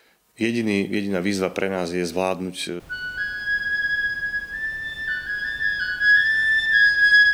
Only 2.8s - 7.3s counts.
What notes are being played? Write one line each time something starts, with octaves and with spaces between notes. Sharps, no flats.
F#6
G#6
A6
A6
F#6
G#6
A6
G#6
F#6
G#6
A6
G#6
G#6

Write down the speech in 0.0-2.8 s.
jediný, jediná výzva pre nás je zvládnuť